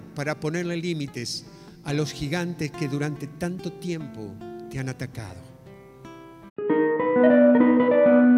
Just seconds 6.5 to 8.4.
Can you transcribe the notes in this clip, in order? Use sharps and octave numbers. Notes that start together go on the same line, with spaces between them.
G#4
D#4 A#4
B4
B3
D#5
D5
A#4
D#4 B4
B4
D5
B3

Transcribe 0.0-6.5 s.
para ponerle límites a los gigantes que durante tanto tiempo te han atacado.